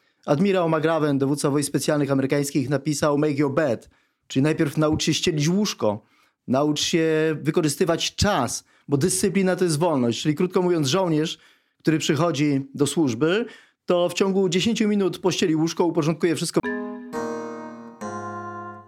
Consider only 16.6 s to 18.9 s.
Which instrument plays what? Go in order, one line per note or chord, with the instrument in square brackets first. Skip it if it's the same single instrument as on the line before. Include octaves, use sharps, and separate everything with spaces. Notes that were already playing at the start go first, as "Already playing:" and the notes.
[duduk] G#3 [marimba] B3 G#4 A6
[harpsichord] A#2 D#3 [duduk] D#4
[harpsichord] G#2 [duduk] F4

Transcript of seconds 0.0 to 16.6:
Admirał McGraven, dowódca wojsk specjalnych amerykańskich, napisał make your bed, czyli najpierw naucz się ścielić łóżko, naucz się wykorzystywać czas, bo dyscyplina to jest wolność, czyli krótko mówiąc żołnierz, który przychodzi do służby, to w ciągu 10 minut pościeli łóżko, uporządkuje wszystko